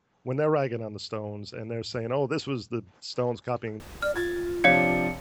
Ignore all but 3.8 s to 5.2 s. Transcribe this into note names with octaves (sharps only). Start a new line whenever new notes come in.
D5 F6
F4 G#6 A6
C3 F3 D4 C#5 F5 G#6 C#7